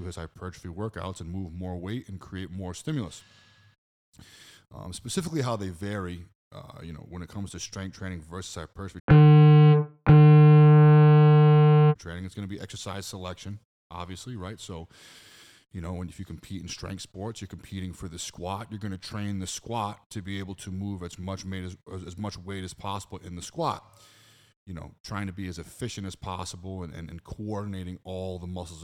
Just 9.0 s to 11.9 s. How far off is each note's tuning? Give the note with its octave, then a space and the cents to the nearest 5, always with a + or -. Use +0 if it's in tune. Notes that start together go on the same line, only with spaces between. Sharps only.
D3 +45
D3 +45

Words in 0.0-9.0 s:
his hypertrophy workouts and move more weight and create more stimulus. Um, specifically, how they vary, uh, you know, when it comes to strength training versus hypertrophy